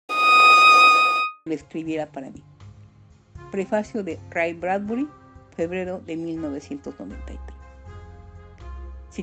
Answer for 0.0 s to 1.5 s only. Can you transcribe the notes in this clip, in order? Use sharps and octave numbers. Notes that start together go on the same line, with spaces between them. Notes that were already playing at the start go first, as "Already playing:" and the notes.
D#6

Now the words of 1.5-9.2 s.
lo escribiera para mí. Prefacio de Ray Bradbury, febrero de 1993. Si